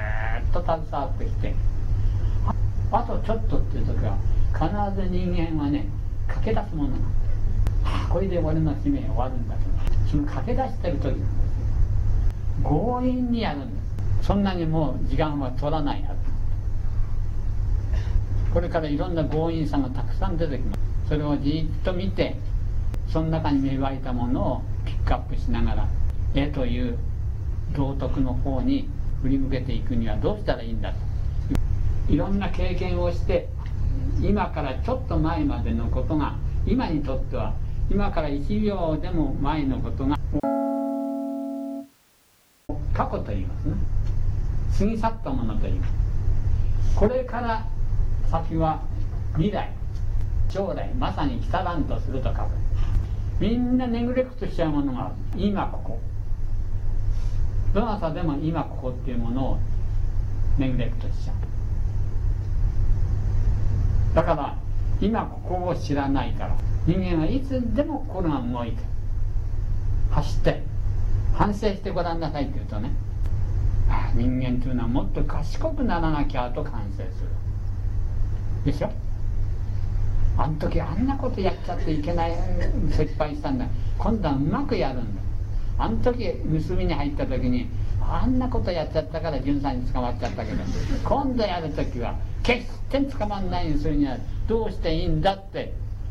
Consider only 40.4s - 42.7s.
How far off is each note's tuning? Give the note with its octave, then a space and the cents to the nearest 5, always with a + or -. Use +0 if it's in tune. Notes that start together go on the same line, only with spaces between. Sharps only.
A#3 +35 C#4 +0 E5 +20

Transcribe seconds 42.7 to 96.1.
過去と言いますね。過ぎ去ったものと言います。これから先は未来将来まさに来たらんとすると書く。みんなネグレクトしちゃうものが今ここ。どなたでも今ここっていうものをネグレクトしちゃう。だから今ここを知らないから。人間はいつでも心が動いて走って反省してごらんなさいって言うとね人間というのはもっと賢くならなきゃと反省する。でしょ？あの時あんなことやっちゃっていけない失敗したんだ。今度はうまくやるんだ。あの時盗みに入った時にあんなことやっちゃったから潤さんに捕まっちゃったけど今度やる時は決して捕まんないようにするにはどうしていいんだって